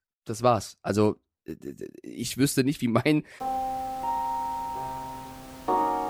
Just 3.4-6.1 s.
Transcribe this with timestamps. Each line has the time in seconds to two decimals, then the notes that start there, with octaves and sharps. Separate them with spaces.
3.41 C4
4.03 A#5
4.76 C3
5.68 A#3 C#4 D#4 F#4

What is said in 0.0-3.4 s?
das war's. Also äh, ich wüsste nicht, wie mein,